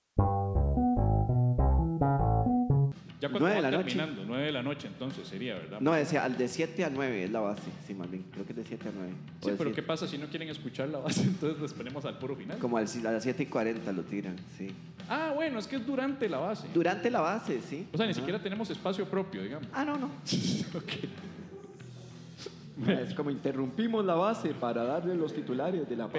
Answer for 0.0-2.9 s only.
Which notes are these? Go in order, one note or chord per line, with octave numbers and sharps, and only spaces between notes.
G2
C#2
B3
G#1
B2
C2
E3
C#3
A1
B3
C#3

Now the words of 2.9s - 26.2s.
Ya cuando Nueve de la noche. terminando, 9 de la noche, entonces sería, ¿verdad? No, decía, al de 7 a 9 es la base, sí, más bien, creo que es de 7 a 9. sí, pero ¿qué pasa si no quieren escuchar la base? Entonces les ponemos al puro final. Como al, a las 7 y 40 lo tiran, sí. Ah, bueno, es que es durante la base. Durante la base, sí. O sea, ni siquiera tenemos espacio propio, digamos. Ah, no, no. Ok. Es como interrumpimos la base para darle los titulares de la paja.